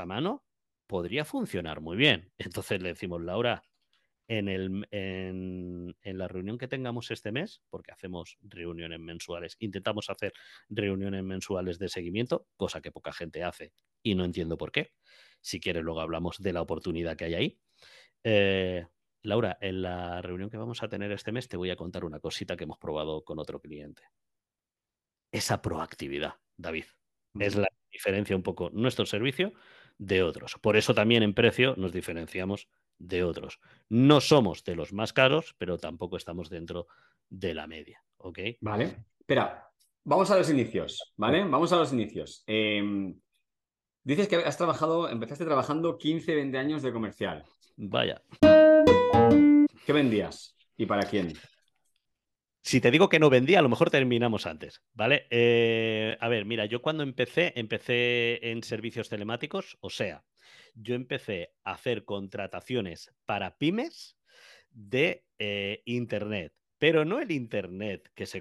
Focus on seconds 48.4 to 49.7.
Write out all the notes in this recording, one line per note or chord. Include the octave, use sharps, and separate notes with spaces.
D#4
B4
A#2
D4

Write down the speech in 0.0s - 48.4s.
a mano, podría funcionar muy bien. Entonces le decimos, Laura, en, el, en, la reunión que tengamos este mes, porque hacemos reuniones mensuales, intentamos hacer reuniones mensuales de seguimiento, cosa que poca gente hace y no entiendo por qué. Si quieres, luego hablamos de la oportunidad que hay ahí. Eh, Laura, en la reunión que vamos a tener este mes te voy a contar una cosita que hemos probado con otro cliente. Esa proactividad, David, es la diferencia un poco nuestro servicio de otros. Por eso también en precio nos diferenciamos de otros. No somos de los más caros, pero tampoco estamos dentro de la media. ¿Ok? Vale. Espera, vamos a los inicios, ¿vale? Vamos a los inicios. Em, dices que has trabajado, empezaste trabajando 15, 20 años de comercial. Vaya.